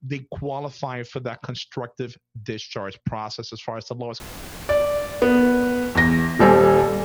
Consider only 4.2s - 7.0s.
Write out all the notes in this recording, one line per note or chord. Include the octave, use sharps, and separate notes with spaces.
D5
B3
E2 A#6
D#1 G3 A4 C5 G#5